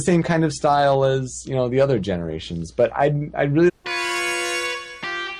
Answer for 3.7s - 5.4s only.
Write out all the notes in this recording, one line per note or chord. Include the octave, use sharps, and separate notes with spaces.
F4 B4 C#5
F4 G4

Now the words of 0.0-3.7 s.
same kind of style as you know the other generations. But I'd I'd really